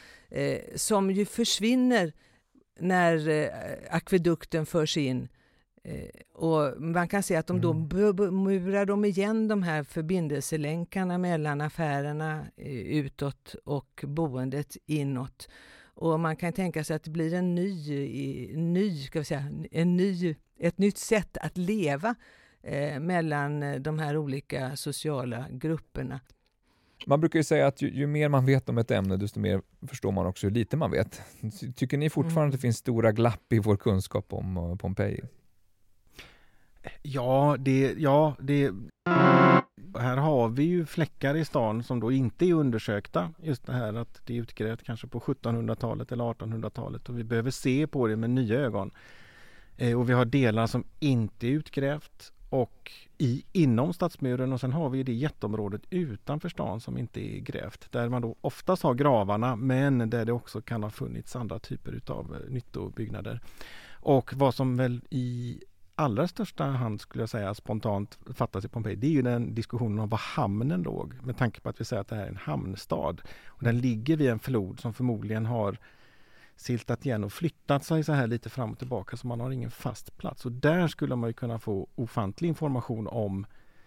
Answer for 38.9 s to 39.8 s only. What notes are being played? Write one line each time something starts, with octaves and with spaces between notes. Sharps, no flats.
C#3 F3 F#3 C4 E4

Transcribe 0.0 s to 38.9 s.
Eh, som ju försvinner när eh, akvedukten förs in. Eh, och man kan se att de då mm. murar de igen de här förbindelselänkarna mellan affärerna eh, utåt och boendet inåt. Och man kan tänka sig att det blir en ny, ny, ska vi säga, en ny ett nytt sätt att leva eh, mellan eh, de här olika sociala grupperna. Man brukar ju säga att ju, ju, mer man vet om ett ämne, desto mer förstår man också hur lite man vet. Tycker ni fortfarande mm. att det finns stora glapp i vår kunskap om uh, Pompeji? Ja, det, ja det,